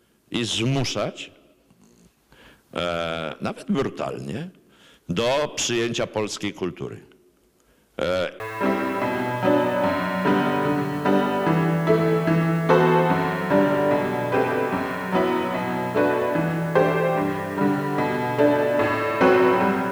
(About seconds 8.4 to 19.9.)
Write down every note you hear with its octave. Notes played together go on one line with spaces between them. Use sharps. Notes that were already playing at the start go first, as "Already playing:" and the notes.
Already playing: A2
G3 C4 E4
B2
F#3 B3 D4
F#2
D3 G3 B3
D3
G3 B3 D4
E3
A3 E4
E3
B3 F#4 A4 C5
F#2
D3 G3 D4
B2
A3 C4 G4 B4
F#2
F#3 B3 E4
B2
A3 D4 F#4 B4
E3
A3 D4 G4 C5
G2
D3 G3
B2
A3 D4
A2
F#3 C4 F#4 B4
G3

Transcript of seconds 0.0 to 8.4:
i zmuszać, e, nawet brutalnie, do przyjęcia polskiej kultury. E,